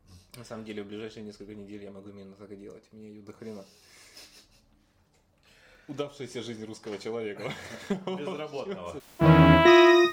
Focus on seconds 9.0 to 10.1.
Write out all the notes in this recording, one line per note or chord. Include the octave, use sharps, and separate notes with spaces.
E2 D#3 C#4 E4
F4 D#6 A#6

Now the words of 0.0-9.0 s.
На самом деле, в ближайшие несколько недель я могу именно так и делать. Мне ее до хрена. Удавшаяся жизнь русского человека. Безработного.